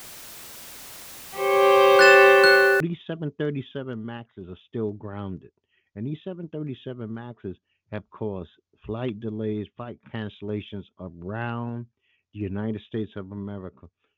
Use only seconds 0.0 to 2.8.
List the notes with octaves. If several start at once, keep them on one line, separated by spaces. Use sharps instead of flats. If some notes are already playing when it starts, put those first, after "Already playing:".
G4 C5 C#5
F#6 A6 E7
F#6